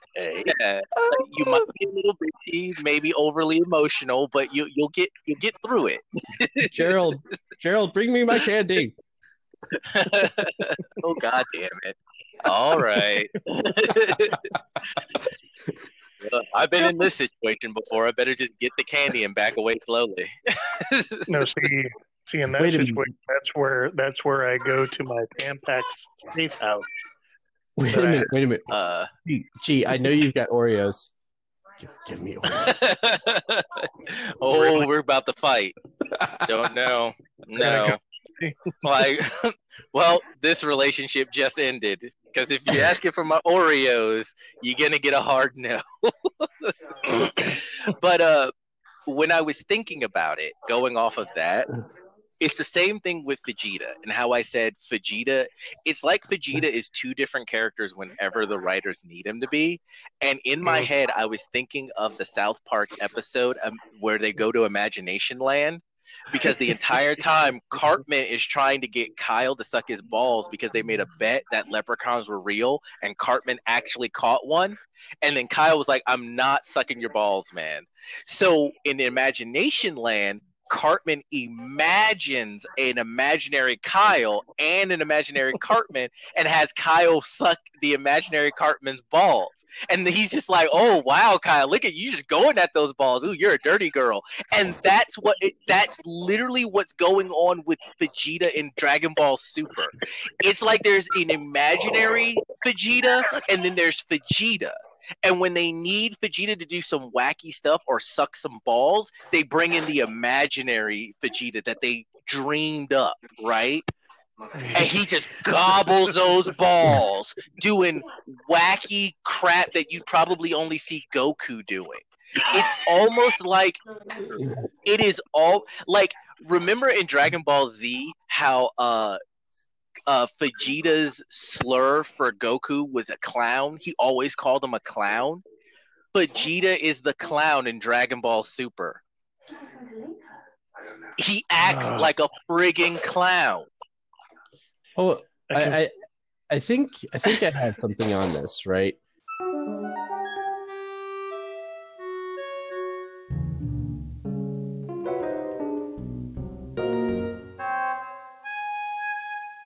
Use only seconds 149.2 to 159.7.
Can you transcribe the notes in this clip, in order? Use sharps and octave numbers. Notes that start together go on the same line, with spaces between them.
E6
F#4
D4
G#3
F#5
A#5
G4
G#6
G4
G4
E5
F#4
C#5
F#4
D#2 C#3 E3
C#2 A#2 D#3 D4
C#3 G3
F4
F4 F#4 B4 C#5 E5 F#5
D#4 G4 C5 D#5
D4 G#4
B1
C2 C3 F#3
A#2 A#3 F#4 A#4 C5 D#5
F#2
C4 C5 C#5
G#5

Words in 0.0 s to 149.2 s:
okay. Yeah, you might be a little bitchy, maybe overly emotional, but you you'll get you'll get through it. Gerald, Gerald, bring me my candy. oh god damn it. All right. I've been in this situation before. I better just get the candy and back away slowly. No, see, see, in that Wait a minute. situation, that's where that's where I go to my Tampax safe house. Wait a minute. Wait a minute. Uh, Gee, Gee, I know you've got Oreos. Give, give me Oreos. oh, we're about to fight. Don't know. No. Like, well, this relationship just ended because if you ask it for my Oreos, you're gonna get a hard no. but uh, when I was thinking about it, going off of that, it's the same thing with Vegeta and how I said Vegeta. It's like Vegeta is two different characters whenever the writers need him to be. And in my Mhm. head, I was thinking of the South Park episode um, where they go to Imagination Land. Because the entire time, Cartman is trying to get Kyle to suck his balls because they made a bet that leprechauns were real, and Cartman actually caught one. And then Kyle was like, I'm not sucking your balls, man. So in Imagination Land, Cartman imagines an imaginary Kyle and an imaginary Cartman and has Kyle suck the imaginary Cartman's balls. And he's just like, oh, wow, Kyle, look at you just going at those balls. Ooh, you're a dirty girl. And that's what it, that's literally what's going on with Vegeta in Dragon Ball Super. It's like there's an imaginary Vegeta and then there's Vegeta. And when they need Vegeta to do some wacky stuff or suck some balls, they bring in the imaginary Vegeta that they dreamed up, right? And he just gobbles those balls, doing wacky crap that you probably only see Goku doing. It's almost like it is all like remember in Dragon Ball Z how uh uh, Vegeta's slur for Goku was a clown. He always called him a clown. Vegeta is the clown in Dragon Ball Super. He acts Ah. like a frigging clown. Oh, I I, I, I think I think I had something on this, right?